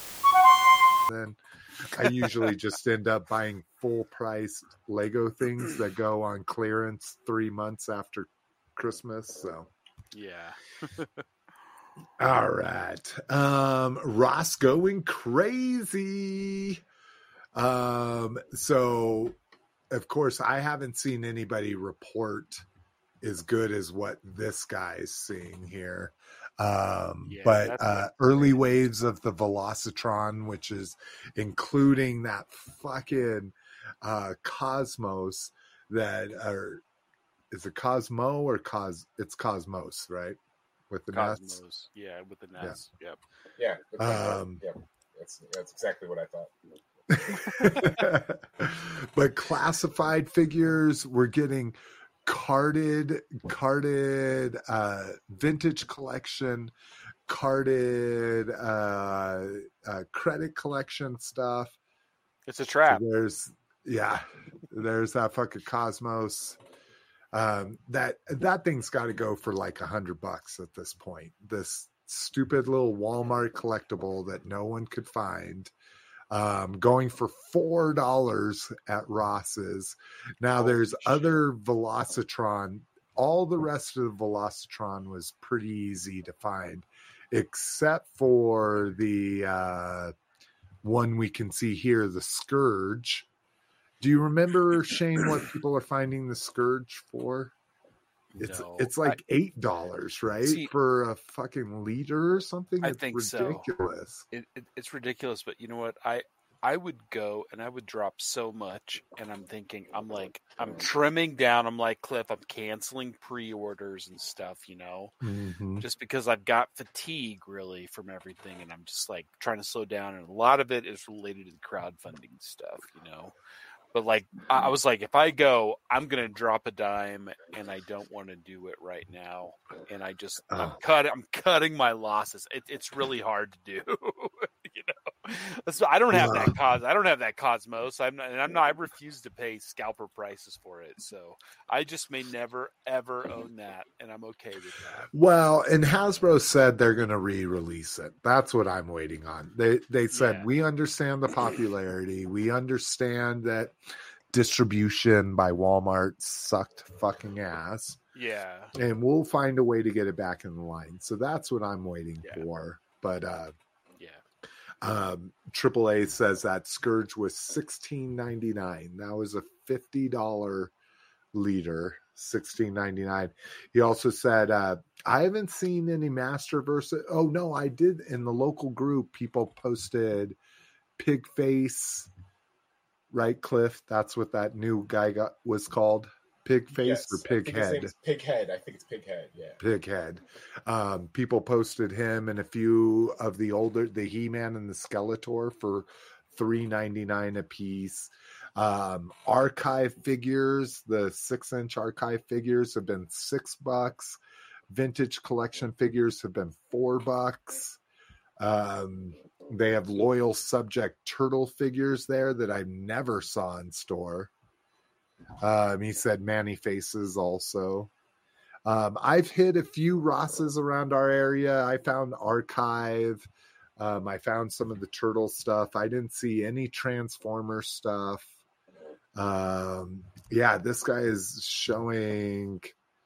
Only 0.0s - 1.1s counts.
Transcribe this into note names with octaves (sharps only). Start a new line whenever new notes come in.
C#6
F#5
C6